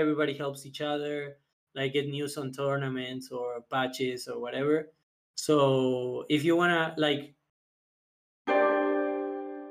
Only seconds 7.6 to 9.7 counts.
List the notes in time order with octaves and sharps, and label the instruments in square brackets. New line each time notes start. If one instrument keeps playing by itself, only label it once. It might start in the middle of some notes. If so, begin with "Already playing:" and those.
[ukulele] D4 G4 C5 D5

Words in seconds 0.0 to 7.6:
Everybody helps each other, like get news on tournaments or patches or whatever. So if you wanna like,